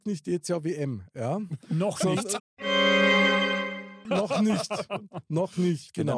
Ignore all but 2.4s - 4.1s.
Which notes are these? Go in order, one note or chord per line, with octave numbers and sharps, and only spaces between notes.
G3 C#4 G#4 C5 C6 G6